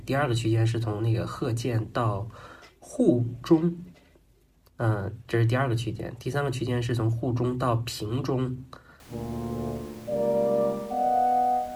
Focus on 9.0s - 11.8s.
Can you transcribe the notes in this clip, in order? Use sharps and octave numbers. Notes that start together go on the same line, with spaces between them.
D2 A#2
C#2 G3 A#3 A#4 D5
B3 D#5 F5 F#5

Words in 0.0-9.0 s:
第二个区间是从那个鹤见到户中，嗯，这是第二个区间。第三个区间是从户中到平中。